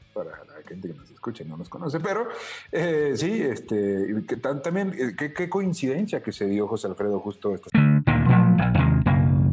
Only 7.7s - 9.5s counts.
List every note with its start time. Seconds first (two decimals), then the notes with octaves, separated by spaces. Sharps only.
7.75 D3 A3
8.07 D2 A#2 D3 D#3
8.29 A#2 F3 F#3 A3
8.58 D1 A#1
8.77 D#2 C3 D#3 G#3
9.06 B1 F#2 C#3 A#3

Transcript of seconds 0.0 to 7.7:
para la gente que nos escuche, no nos conoce, pero eh, sí, este, que también, eh, qué, coincidencia que se dio José Alfredo justo esta